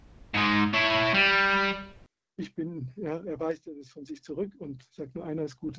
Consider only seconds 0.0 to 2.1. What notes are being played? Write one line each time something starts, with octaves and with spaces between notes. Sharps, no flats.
G#2 G#3
E4 C#5
G3